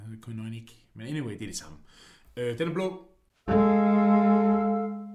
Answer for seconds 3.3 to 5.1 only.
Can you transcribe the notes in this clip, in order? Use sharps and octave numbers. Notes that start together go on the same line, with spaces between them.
G#3 A4 F5 E6